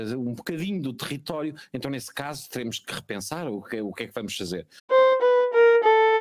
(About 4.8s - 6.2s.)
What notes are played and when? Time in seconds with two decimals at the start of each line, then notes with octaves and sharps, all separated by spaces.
4.91 C5
5.21 B4
5.53 A#4
5.83 A4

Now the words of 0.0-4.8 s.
um bocadinho do território, então nesse caso teremos que repensar o que, o que é que vamos fazer.